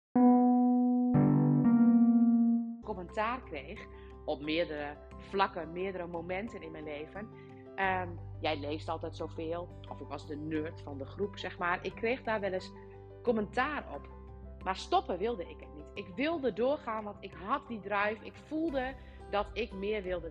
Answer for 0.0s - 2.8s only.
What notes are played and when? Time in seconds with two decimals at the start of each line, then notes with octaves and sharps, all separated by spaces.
0.16 B3
1.14 D3 G3
1.65 A#3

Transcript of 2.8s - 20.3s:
commentaar kreeg op meerdere vlakken, meerdere momenten in mijn leven. Ehm, jij leest altijd zoveel. Of ik was de nerd van de groep, zeg maar. Ik kreeg daar wel eens commentaar op. Maar stoppen wilde ik het niet. Ik wilde doorgaan, want ik had die drive. Ik voelde dat ik meer wilde